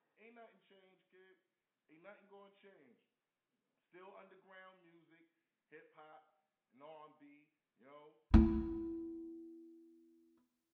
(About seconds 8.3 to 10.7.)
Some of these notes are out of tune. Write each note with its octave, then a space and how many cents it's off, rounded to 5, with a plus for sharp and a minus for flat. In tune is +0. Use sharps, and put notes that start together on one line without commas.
B3 +0 E4 +10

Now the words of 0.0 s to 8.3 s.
Ain't nothing changed, kid. Ain't nothing gonna change. Still underground music, hip hop, and R&B, you know.